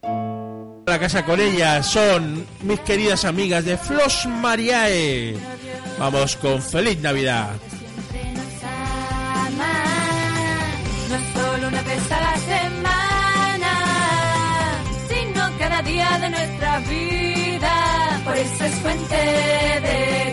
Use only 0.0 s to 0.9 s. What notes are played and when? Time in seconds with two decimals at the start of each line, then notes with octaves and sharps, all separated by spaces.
0.03 A2 E4 C#5 F5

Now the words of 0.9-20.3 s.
la casa con ella son mis queridas amigas de Flos Mariae vamos con feliz navidad. No es solo una vez a la semana, sino cada día de nuestra vida. Por eso es fuente de